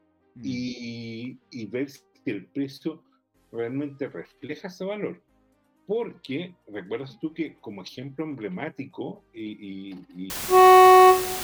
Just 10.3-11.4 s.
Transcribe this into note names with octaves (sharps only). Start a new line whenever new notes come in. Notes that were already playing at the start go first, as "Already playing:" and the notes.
F#4